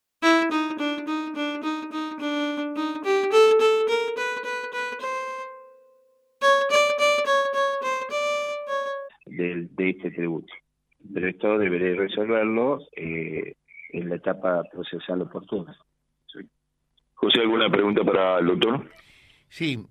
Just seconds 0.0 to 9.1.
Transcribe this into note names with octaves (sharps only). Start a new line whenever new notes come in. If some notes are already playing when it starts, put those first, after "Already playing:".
E4
D#4
D4
D#4
D4
D#4
D#4
D4
D#4
G4
A4
A4
A#4
B4
B4
B4
C5
C#5
D5
D5
C#5
C#5
C5
D5
C#5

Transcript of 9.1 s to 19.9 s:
del, de este tributo. Pero esto deberé resolverlo eh, en la etapa procesal oportuna. José, ¿alguna pregunta para el doctor? Sí,